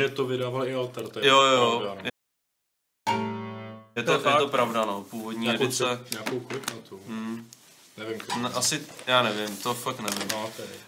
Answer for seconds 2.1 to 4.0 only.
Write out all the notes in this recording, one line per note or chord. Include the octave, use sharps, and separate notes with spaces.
A2 G3 A4 A#4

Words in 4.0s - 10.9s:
je, to, je, to pravda, no, původní nějakou, edice. Nějakou to? Hmm. Nevím, no, asi, já nevím, to fakt nevím. No,